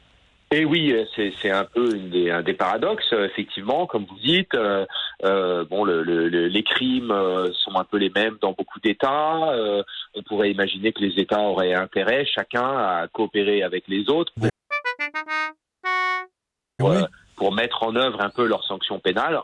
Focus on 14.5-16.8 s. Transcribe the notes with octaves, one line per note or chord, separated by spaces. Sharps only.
D5
B4
D4
D#4
D#4
F#4